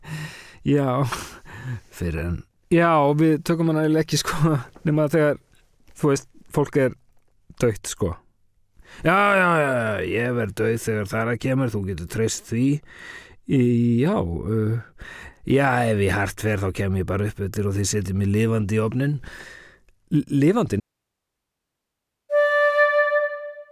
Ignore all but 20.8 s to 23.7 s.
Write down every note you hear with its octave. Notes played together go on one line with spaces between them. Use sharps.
D5